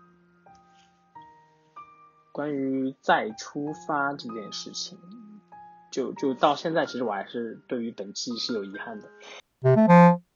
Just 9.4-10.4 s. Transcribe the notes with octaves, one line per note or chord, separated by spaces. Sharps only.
C3
A3
F3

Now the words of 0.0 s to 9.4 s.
关于再出发这件事情，就就到现在，其实我还是对于本期是有遗憾的，